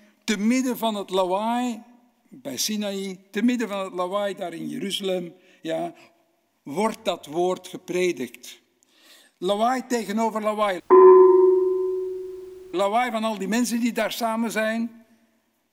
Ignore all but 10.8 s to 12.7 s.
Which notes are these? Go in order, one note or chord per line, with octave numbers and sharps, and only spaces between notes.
F4 F#4 A#5